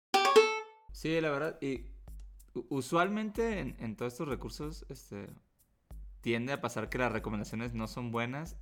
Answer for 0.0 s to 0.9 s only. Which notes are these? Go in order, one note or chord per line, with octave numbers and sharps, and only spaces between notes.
G4
C#5
A4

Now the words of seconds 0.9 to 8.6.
Sí, la verdad. Y usualmente en, en todos estos recursos, este. Tiende a pasar que las recomendaciones no son buenas.